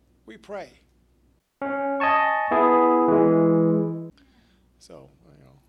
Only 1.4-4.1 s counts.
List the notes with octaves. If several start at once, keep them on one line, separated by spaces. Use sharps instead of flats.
C#4
D#5 G#5 A5 C#6
B3 E4 G#4
E3 G#3